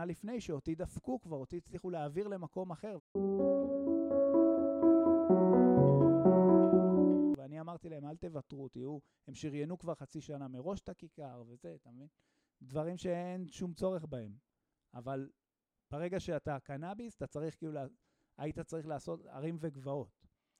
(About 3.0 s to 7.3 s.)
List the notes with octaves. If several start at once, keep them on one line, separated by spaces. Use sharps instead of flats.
G3
C#4
C#4
E4
C#4
E4
C#4
E4
E4
F#3
B3
C#3
E4
F#3
E4
F#3
D4